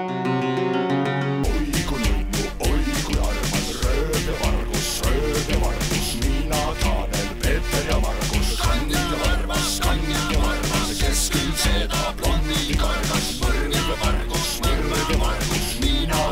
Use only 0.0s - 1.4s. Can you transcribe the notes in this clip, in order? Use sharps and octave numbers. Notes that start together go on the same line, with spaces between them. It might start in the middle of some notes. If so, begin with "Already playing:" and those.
Already playing: F#3 D#4 F#4
C3
C3
C3
F#3
C#4
C#3
C#3
C#4